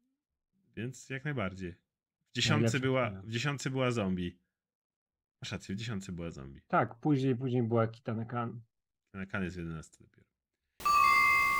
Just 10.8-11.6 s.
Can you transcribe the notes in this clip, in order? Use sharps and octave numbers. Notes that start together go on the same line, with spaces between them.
D6
C#6
C7
D6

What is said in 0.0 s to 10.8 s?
więc jak najbardziej. W dziesiątce, była, w dziesiątce była zombie. Masz rację, w dziesiątce była zombie. Tak, później, później była Kitana Khan. Kitana Khan jest 11 dopiero.